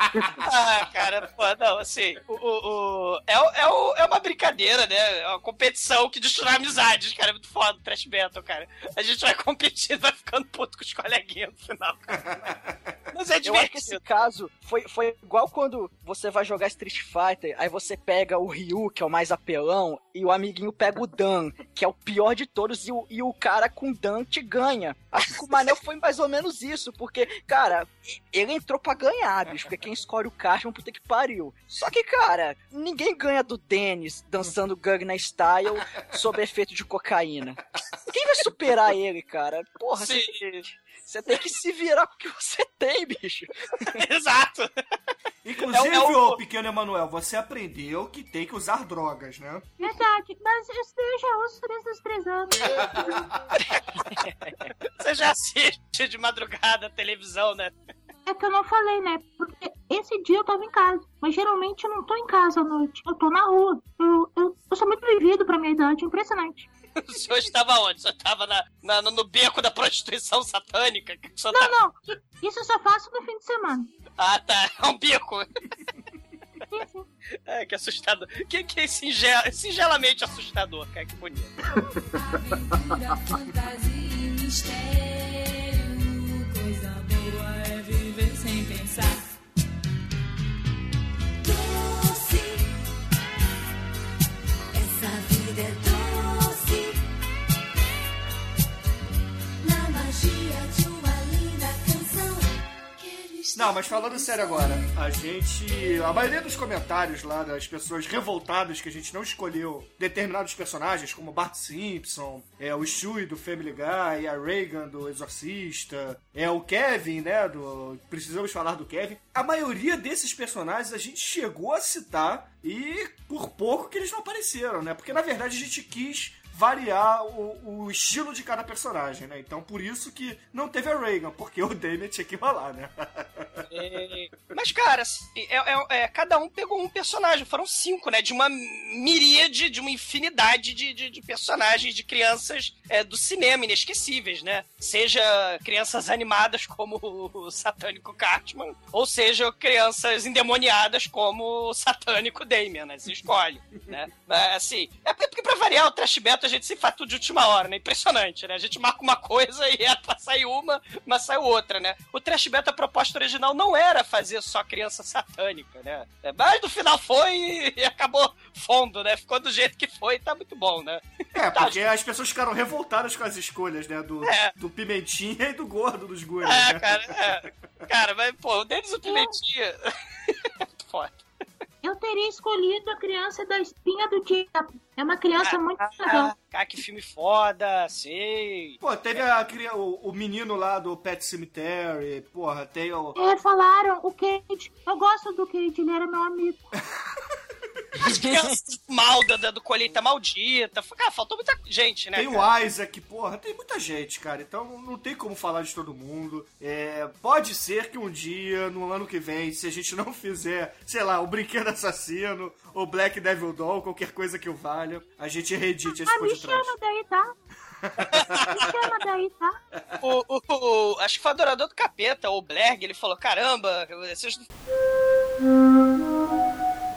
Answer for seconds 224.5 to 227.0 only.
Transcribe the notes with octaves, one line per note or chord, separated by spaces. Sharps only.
C5
C4
D#4
F#5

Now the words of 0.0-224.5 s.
Ah, cara, pô, não, assim, o, o, o- é, é, o- é uma brincadeira, né? É uma competição que destrói amizades, cara. É muito foda, trash metal, cara. A gente vai competindo, vai ficando puto com os coleguinhas no final, cara. Mas é Eu acho que esse divertido. caso foi, foi igual quando você vai jogar Street Fighter, aí você pega o Ryu, que é o mais apelão, e o amiguinho pega o Dan, que é o pior de todos, e o, e o cara com Dan te ganha. Acho que o Manel foi mais ou menos isso, porque, cara, ele entrou pra ganhar, bicho, porque quem escolhe o Cashman, puta que pariu. Só que, cara, ninguém ganha do Dennis dançando Gangnam Style sob efeito de cocaína. Quem vai superar ele, cara? Porra, Sim, você você tem que se virar com o que você tem, bicho. exato. Inclusive, É o- é o- ô pequeno Emanuel, você aprendeu que tem que usar drogas, né? Verdade. Mas isso eu já uso desde os três anos. Você já assiste de madrugada a televisão, né? É que eu não falei, né? Porque esse dia eu tava em casa. Mas geralmente eu não tô em casa à noite. Eu tô na rua. Eu, eu, eu sou muito vivido pra minha idade. Impressionante. O senhor estava onde? O senhor estava na, na- no beco da prostituição satânica? Não, tá- não. Isso eu só faço no fim de semana. Ah, tá. É um bico. É, que assustador. Que, que singel, singelamente assustador, cara. Que bonito. Pura fantasia e mistério. Coisa boa é viver sem pensar. Doce, essa vida é Não, mas falando sério agora, a gente. A maioria dos comentários lá das pessoas revoltadas que a gente não escolheu determinados personagens, como Bart Simpson, é o Stewie do Family Guy, a Reagan do Exorcista, é o Kevin, né? Do. Precisamos falar do Kevin. A maioria desses personagens a gente chegou a citar e por pouco que eles não apareceram, né? Porque na verdade a gente quis variar o, o estilo de cada personagem, né? Então por isso que não teve a Reagan, porque o Damien tinha que rolar, né? É, Mas, cara, assim, é, é- é, cada um pegou um personagem. Foram cinco, né? De uma miríade, de uma infinidade de, de, de personagens de crianças é, do cinema inesquecíveis, né? Seja crianças animadas como o satânico Cartman, ou seja, crianças endemoniadas como o satânico Damien, né? Você escolhe, né? Mas, assim, é porque pra variar o trash metal a gente se faz tudo de última hora, né? Impressionante, né? A gente marca uma coisa e é pra sair uma, mas sai outra, né? O trash metal, a proposta original não era fazer só criança satânica, né? É, Mas no final foi e acabou fundo, né? Ficou do jeito que foi e tá muito bom, né? É, porque as pessoas ficaram revoltadas com as escolhas, né? Do, É. do Pimentinha e do gordo dos Goonies, É, né? cara, é. Cara, mas, pô, o Denis o Pimentinha. Muito foda. Eu teria escolhido a criança da espinha do diabo. É uma criança muito legal. Ah, cara, que filme foda, sei. Pô, teve a, cria- o, o menino lá do Pet Cemetery, porra, tem o. É, falaram, o Kate. Eu gosto do Kate, ele era meu amigo. As crianças mal da, da- do colheita maldita. Cara, faltou muita gente, né? Tem cara? o Isaac, porra, tem muita gente, cara. Então não tem como falar de todo mundo. É, pode ser que um dia, no ano que vem, se a gente não fizer, sei lá, o Brinquedo Assassino, ou Black Devil Doll, qualquer coisa que o valha, a gente reedite esse Ah, me chama daí, tá? Me chama daí, tá? O, o- o- acho que foi o adorador do capeta, o Blerg, ele falou: caramba, vocês não